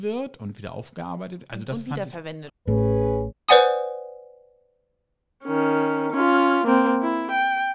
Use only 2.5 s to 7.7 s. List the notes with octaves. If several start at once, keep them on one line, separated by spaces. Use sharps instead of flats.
A1 A2 C#4 G#4 B4
B4 C5 D5 F#5 G#5 D#6
D#3 C#4
C#4 F4
A#3 C4
E4
G5